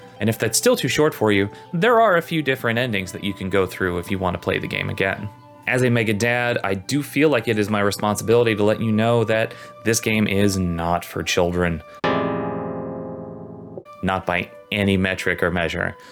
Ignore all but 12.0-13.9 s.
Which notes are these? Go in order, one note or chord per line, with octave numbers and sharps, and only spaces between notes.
A1 F2 C3 G#3 E4 D5